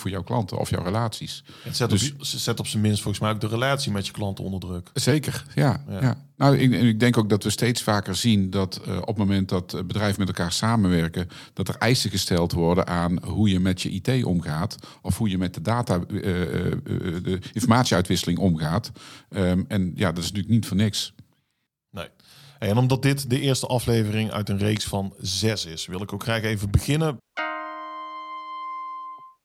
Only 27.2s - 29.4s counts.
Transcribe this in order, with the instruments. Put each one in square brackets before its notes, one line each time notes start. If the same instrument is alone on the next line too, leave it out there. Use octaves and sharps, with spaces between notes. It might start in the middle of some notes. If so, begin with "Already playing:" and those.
[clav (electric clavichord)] D#4 F5 F#5 [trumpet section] C6